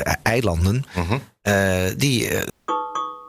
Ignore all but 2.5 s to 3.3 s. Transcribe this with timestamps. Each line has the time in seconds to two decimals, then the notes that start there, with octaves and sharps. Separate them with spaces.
2.68 D#4 G#4 B4 C#6 D#6
2.95 C#6 D#6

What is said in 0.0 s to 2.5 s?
eilanden, uh -huh. die